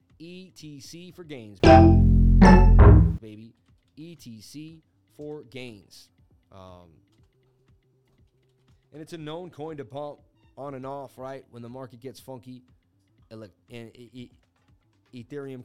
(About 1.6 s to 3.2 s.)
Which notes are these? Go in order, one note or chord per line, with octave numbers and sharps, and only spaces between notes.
F1 E4 G5 D#7
F#3 A4 E7
B1 E2 G#2